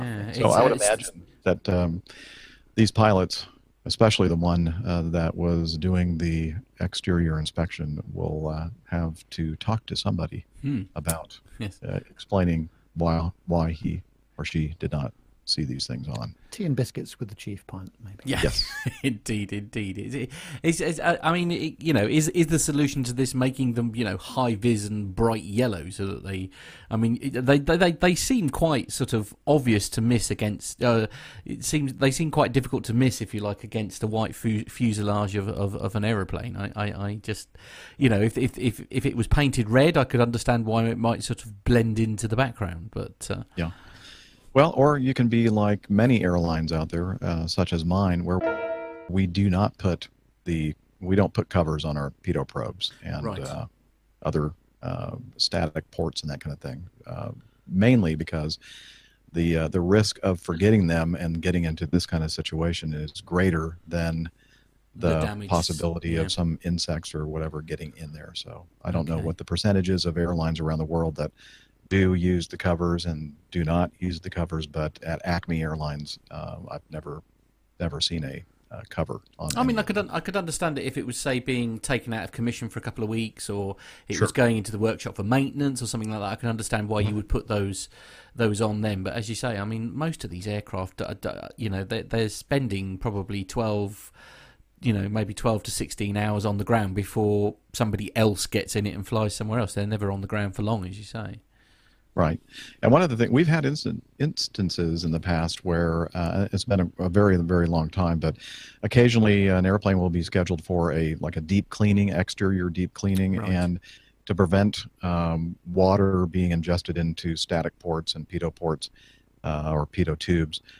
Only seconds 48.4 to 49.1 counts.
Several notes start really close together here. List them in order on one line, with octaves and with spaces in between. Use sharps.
E4 E5 A#4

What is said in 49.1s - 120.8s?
we do not put the we don't put covers on our pitot probes and Right. uh, other uh, static ports and that kind of thing. Uh, mainly because the uh, the risk of forgetting them and getting into this kind of situation is greater than The the, possibility yeah. of some insects or whatever getting in there. So I don't know what the percentages of airlines around the world that do use the covers and do not use the covers, but at Acme Airlines, uh, I've never never seen a uh, cover on. I mean, I could un- I could understand it if it was say being taken out of commission for a couple of weeks, or it Sure. was going into the workshop for maintenance or something like that. I can understand why you Mm-hmm. would put those those on then. But as you say, I mean, most of these aircraft, uh, uh, you know, they're, they're spending probably twelve, you know, maybe twelve to sixteen hours on the ground before somebody else gets in it and flies somewhere else. They're never on the ground for long, as you say. Right. And one of the things we've had instant, instances in the past where uh, it's been a, a very, very long time, but occasionally an airplane will be scheduled for a like a deep cleaning, exterior deep cleaning, Right. and to prevent um, water being ingested into static ports and pitot ports uh, or pitot tubes,